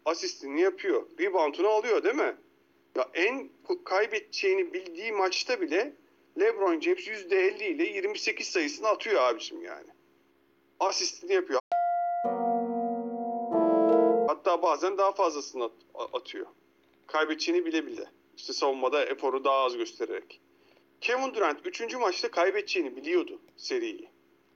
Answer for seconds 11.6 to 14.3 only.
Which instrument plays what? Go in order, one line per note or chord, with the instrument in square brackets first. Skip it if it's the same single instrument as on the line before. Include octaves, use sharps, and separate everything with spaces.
[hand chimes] F5
[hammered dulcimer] F#3 A#3 B3
[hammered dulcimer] F3 G3 A3 [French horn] E4
[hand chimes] A#4 F5